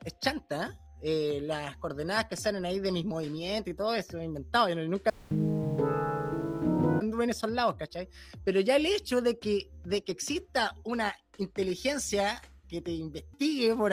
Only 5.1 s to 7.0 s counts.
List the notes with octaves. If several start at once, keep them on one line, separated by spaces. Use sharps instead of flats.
D#3 G#3
C#3
C#4 G#4 A4 B4
E4
F3 B3 D4 D#4
D#3 B3 C#4 F4 B4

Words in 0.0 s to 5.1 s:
es chanta. Eh, las coordenadas que salen ahí de mis movimientos y todo eso, inventado, yo nunca